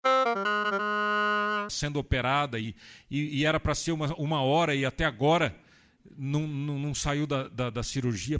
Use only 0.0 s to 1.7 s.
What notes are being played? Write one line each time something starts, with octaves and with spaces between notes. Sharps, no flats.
C4
A#3
G3
G#3
G#3
G3
G#3